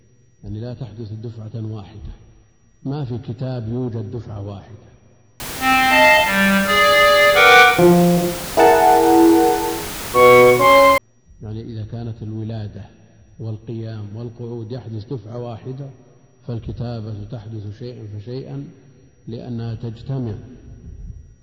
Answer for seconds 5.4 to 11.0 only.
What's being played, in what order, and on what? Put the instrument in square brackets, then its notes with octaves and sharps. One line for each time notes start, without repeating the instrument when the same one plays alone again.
[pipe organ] C4
D#5 F5 A5
G3
G#4 D5
A#4 B4 F#5 G5 D6
[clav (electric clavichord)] F3
[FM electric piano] E4 G#4 A#4 F#5 A5
[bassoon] B2 [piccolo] C#6
[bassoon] C#4 [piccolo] C6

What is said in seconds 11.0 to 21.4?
يعني إذا كانت الولادة والقيام والقعود يحدث دفعة واحدة فالكتابة تحدث شيئا فشيئا لأنها تجتمع